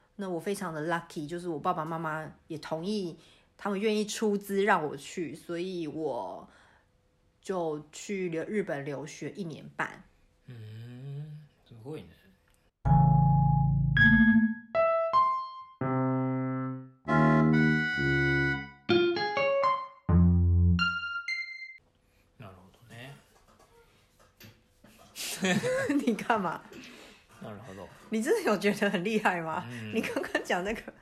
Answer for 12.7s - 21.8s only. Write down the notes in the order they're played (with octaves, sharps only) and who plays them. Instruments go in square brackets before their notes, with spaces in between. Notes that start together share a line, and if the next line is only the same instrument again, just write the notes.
[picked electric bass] A1 C#3 E3 [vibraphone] G#5
[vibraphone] A3 A#3 [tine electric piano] G#6
[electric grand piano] E5
C6
C3
[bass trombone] D#2 [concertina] C#4 F4 E5
[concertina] F#5 B5
[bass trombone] C#2
[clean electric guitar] F4
G#4
C#5
C6
[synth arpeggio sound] F2
F6
C7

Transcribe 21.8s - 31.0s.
なるほどね。你干嘛？なるほど。你真的有觉得很厉害吗？你刚刚讲那个